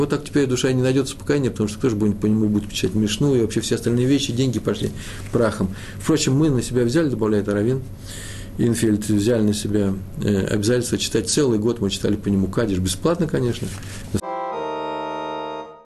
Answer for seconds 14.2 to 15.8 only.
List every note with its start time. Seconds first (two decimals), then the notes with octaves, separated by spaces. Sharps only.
14.22 F3 G3 E4 G4 C5
14.51 D#2 A3 A#4 D#6